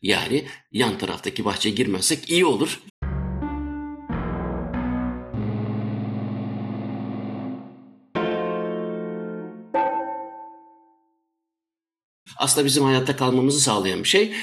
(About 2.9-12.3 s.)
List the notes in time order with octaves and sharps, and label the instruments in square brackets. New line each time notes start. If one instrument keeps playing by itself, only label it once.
[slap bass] C#2 F#3
D4
E1 B1 E3 A#3
B1 B3
[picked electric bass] A2 C3 G#3
[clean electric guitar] F3 A3 D#4 F4 F#4 C5
[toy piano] E4 C#5 G5 A5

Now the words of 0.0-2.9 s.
Yani yan taraftaki bahçeye girmezsek iyi olur.